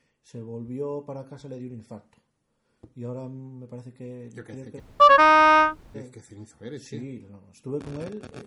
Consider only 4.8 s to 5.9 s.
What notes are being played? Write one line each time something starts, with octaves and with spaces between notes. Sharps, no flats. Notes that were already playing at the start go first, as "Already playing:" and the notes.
D5
C#5
D#4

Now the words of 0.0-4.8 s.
se volvió para casa, le dio un infarto. Y ahora mm, me parece que... Yo creo